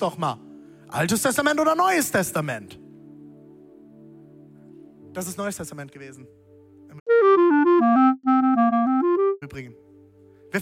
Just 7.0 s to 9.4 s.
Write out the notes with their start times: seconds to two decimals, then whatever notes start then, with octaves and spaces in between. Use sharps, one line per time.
7.09 A#4
7.22 G4
7.37 F4
7.50 D4
7.65 F4
7.80 A#3
7.96 C4
8.26 C4
8.42 C4
8.56 A#3
8.71 A#3
8.86 C4
9.02 F4
9.17 G4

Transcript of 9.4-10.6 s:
Übrigen. Wir